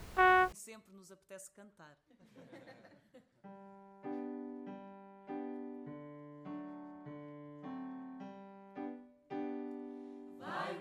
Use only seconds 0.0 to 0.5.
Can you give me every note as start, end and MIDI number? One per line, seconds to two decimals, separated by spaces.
0.18 0.44 66